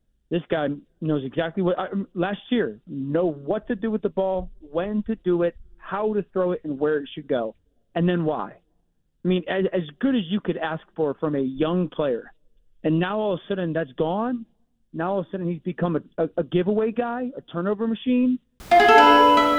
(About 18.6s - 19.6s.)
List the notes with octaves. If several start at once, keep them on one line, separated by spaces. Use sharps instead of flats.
F4
G#4
A4
D4 B4
E5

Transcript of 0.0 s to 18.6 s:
this guy knows exactly what. I, last year, know what to do with the ball, when to do it, how to throw it, and where it should go, and then why. I mean, as, as good as you could ask for from a young player, and now all of a sudden that's gone. Now all of a sudden he's become a, a, a giveaway guy, a turnover machine.